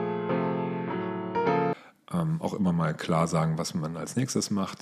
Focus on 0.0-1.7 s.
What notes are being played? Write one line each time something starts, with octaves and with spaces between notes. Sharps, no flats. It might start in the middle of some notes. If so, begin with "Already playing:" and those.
Already playing: A#2 F3 A3 G#4
C3 F3 A3
A2 F#3 A3
A#4
C#3 F3 A#3 A4